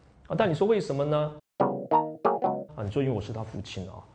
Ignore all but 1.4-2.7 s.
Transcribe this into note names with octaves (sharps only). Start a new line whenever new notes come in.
C2 C#3 F3 G3 B3
D#3 A#3 A5 A#5
F#3 A3 A#3 G4 G#4
C#2 F#3 B3